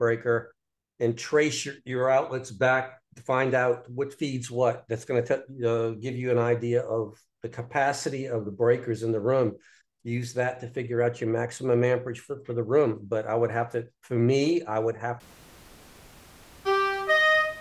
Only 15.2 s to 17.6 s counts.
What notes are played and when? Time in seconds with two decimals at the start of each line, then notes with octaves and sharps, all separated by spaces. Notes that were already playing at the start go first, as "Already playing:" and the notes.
16.66 G4
17.09 D#5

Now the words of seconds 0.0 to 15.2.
breaker, and trace your, your outlets back to find out what feeds what. That's going to uh, give you an idea of the capacity of the breakers in the room. Use that to figure out your maximum amperage for, for the room. But I would have to, for me, I would have